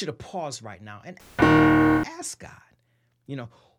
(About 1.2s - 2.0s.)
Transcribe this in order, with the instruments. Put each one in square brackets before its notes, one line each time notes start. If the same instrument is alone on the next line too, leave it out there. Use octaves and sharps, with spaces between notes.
[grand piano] D#1 D#3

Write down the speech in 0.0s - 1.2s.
you to pause right now and